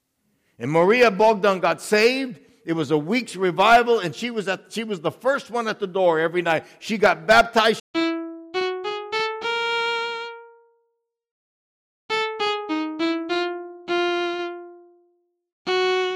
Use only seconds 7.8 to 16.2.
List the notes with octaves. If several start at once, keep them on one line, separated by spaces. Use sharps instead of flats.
E4
F#4
G#4
A4
A#4
A4
G#4
D#4
E4
F4
F4
F#4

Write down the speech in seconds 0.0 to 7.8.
And Maria Bogdan got saved, it was a week's revival, and she was at, she was the first one at the door every night. She got baptized.